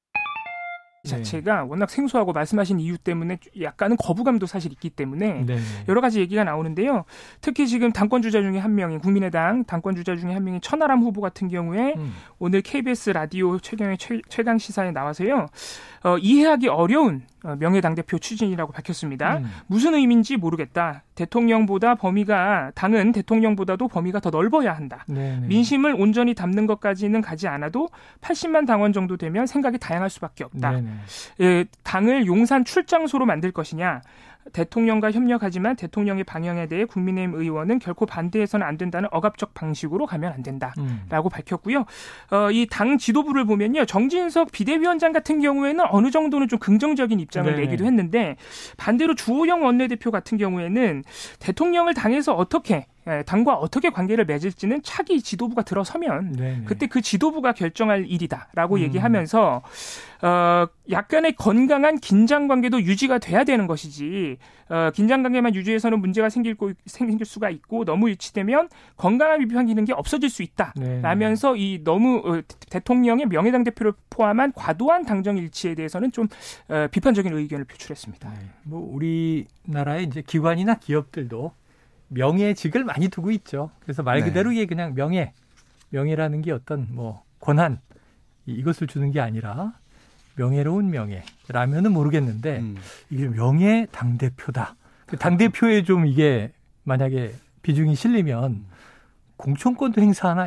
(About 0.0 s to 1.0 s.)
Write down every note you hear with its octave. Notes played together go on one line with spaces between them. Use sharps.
G#5
D6
A5
F5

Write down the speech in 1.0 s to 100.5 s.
네. 자체가 네. 워낙 생소하고 말씀하신 이유 때문에 약간은 거부감도 사실 있기 때문에 네. 여러 가지 얘기가 나오는데요. 특히 지금 당권 주자 중에 한 명인 국민의당 당권 주자 중에 한 명인 천하람 후보 같은 경우에 음. 오늘 KBS 라디오 최경의 최강 시사에 나와서요. 어, 이해하기 어려운 어, 명예당대표 추진이라고 밝혔습니다. 음. 무슨 의미인지 모르겠다. 대통령보다 범위가 당은 대통령보다도 범위가 더 넓어야 한다. 네네. 민심을 온전히 담는 것까지는 가지 않아도 80만 당원 정도 되면 생각이 다양할 수밖에 없다. 예, 당을 용산 출장소로 만들 것이냐, 대통령과 협력하지만 대통령의 방향에 대해 국민의힘 의원은 결코 반대해서는 안 된다는 억압적 방식으로 가면 안 된다라고 음. 밝혔고요. 어, 이당 지도부를 보면요. 정진석 비대위원장 같은 경우에는 어느 정도는 좀 긍정적인 입장을 네. 내기도 했는데 반대로 주호영 원내대표 같은 경우에는 대통령을 당에서 어떻게 예, 당과 어떻게 관계를 맺을지는 차기 지도부가 들어서면 네네. 그때 그 지도부가 결정할 일이다라고 음. 얘기하면서 어 약간의 건강한 긴장 관계도 유지가 돼야 되는 것이지 어 긴장 관계만 유지해서는 문제가 생길 거 생길 수가 있고 너무 유치되면 건강한 비판 기는 게 없어질 수 있다라면서 이 너무 어, 대통령의 명예당 대표를 포함한 과도한 당정 일치에 대해서는 좀 어, 비판적인 의견을 표출했습니다. 네. 뭐 우리나라의 이제 기관이나 기업들도 명예직을 많이 두고 있죠. 그래서 말 네. 그대로 이게 그냥 명예, 명예라는 게 어떤 뭐 권한 이것을 주는 게 아니라 명예로운 명예라면은 모르겠는데 음. 이게 명예 당 대표다. 그당 대표에 좀 이게 만약에 비중이 실리면 공천권도 행사하나